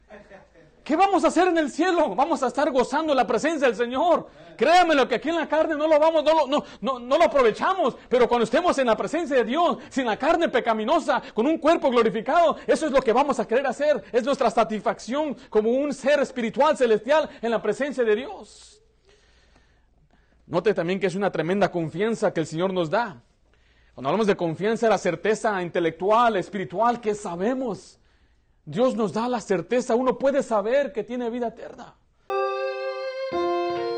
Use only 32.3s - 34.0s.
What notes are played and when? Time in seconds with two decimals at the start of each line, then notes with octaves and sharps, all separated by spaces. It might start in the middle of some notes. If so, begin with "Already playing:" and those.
Already playing: G4 C5
33.32 F4 C5
33.70 C5
33.76 A#4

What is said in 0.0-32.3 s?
¿Qué vamos a hacer en el cielo? Vamos a estar gozando la presencia del Señor. Créame lo que aquí en la carne no lo vamos, no no, no, no lo aprovechamos. Pero cuando estemos en la presencia de Dios, sin la carne pecaminosa, con un cuerpo glorificado, eso es lo que vamos a querer hacer. Es nuestra satisfacción como un ser espiritual celestial en la presencia de Dios. Note también que es una tremenda confianza que el Señor nos da. Cuando hablamos de confianza, la certeza intelectual, espiritual, que sabemos. Dios nos da la certeza, uno puede saber que tiene vida eterna.